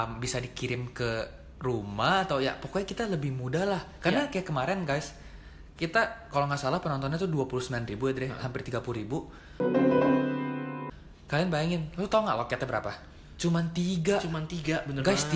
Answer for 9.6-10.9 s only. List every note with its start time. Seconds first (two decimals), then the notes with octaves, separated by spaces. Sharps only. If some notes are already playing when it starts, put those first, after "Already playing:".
Already playing: D3 F#3 B3 B4
9.74 C4 C5
9.91 B4
10.01 C4 C5